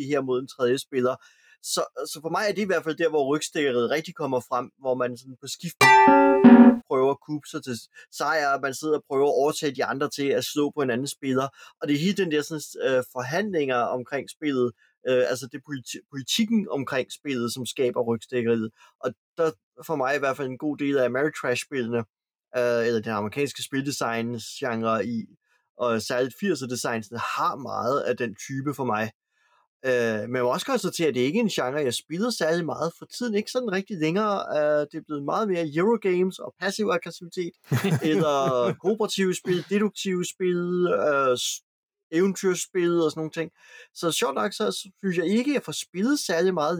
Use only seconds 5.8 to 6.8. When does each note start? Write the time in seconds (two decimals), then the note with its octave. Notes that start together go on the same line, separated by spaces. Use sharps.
5.81 G4 A5
6.07 C#4
6.44 A#3 B3 C#4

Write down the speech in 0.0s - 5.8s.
her mod en tredje spiller. Så, så for mig er det i hvert fald der, hvor rygstikkeriet rigtig kommer frem, hvor man sådan på skift